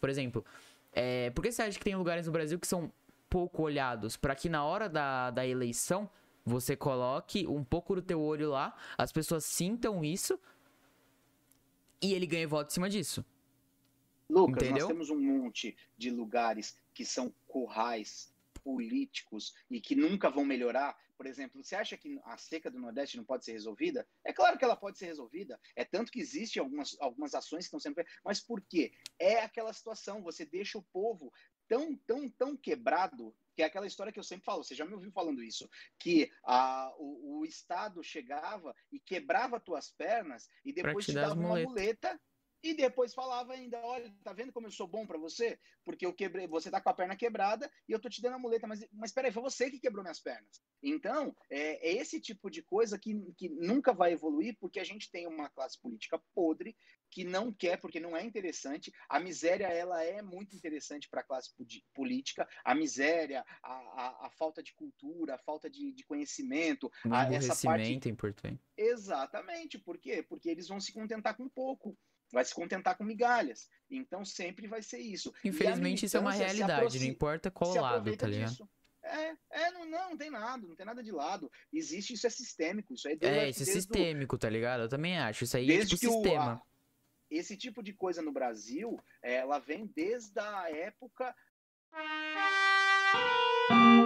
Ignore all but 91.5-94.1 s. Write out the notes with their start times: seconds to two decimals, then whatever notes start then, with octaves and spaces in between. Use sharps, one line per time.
91.95 D#4
92.36 G4
93.14 A#4 B4
93.70 A#3 G4 D6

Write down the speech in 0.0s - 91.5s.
Por exemplo, é, por que você acha que tem lugares no Brasil que são pouco olhados para que na hora da, da eleição você coloque um pouco do teu olho lá, as pessoas sintam isso e ele ganha voto em cima disso. Lucas, Entendeu? nós temos um monte de lugares que são currais políticos e que nunca vão melhorar, por exemplo, você acha que a seca do Nordeste não pode ser resolvida? É claro que ela pode ser resolvida. É tanto que existem algumas, algumas ações que estão sendo feitas. Mas por quê? É aquela situação, você deixa o povo tão, tão, tão quebrado que é aquela história que eu sempre falo, você já me ouviu falando isso, que a, o, o Estado chegava e quebrava tuas pernas e depois te, te dava uma muleta e depois falava ainda, olha, tá vendo como eu sou bom para você? Porque eu quebrei, você tá com a perna quebrada e eu tô te dando a muleta, mas, mas peraí, foi você que quebrou minhas pernas. Então, é, é, esse tipo de coisa que, que nunca vai evoluir porque a gente tem uma classe política podre que não quer, porque não é interessante. A miséria, ela é muito interessante para a classe política. A miséria, a, a, a, falta de cultura, a falta de, de conhecimento. O a, essa parte... é importante. Exatamente. Por quê? Porque eles vão se contentar com pouco vai se contentar com migalhas. Então sempre vai ser isso. Infelizmente isso é uma realidade, não importa qual lado, tá ligado? Disso. É, é não, não, não tem nada, não tem nada de lado. Existe, isso é sistêmico, isso é É, isso é sistêmico, tá ligado? Eu também acho. Isso aí é desde é tipo sistema. O, a, esse tipo de coisa no Brasil, ela vem desde a época